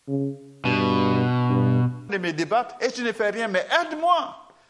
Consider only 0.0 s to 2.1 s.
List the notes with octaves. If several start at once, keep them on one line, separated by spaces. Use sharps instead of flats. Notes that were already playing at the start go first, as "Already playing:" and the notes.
C#3
G2 B2
G2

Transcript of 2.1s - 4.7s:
de me débattre et tu ne fais rien, mais aide-moi.